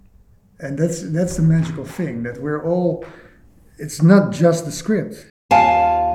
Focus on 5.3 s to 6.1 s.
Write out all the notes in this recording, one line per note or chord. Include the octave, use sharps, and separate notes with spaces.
D#2 F4 F5 G#5 A5